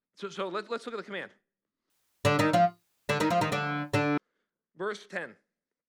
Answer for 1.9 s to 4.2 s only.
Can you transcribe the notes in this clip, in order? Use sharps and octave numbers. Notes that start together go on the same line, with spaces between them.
D3 D4
D#3 D#4
F3 F4
D3 D4
D#3 D#4
F3 F4
D#3 D#4
D3 D4
D3 D4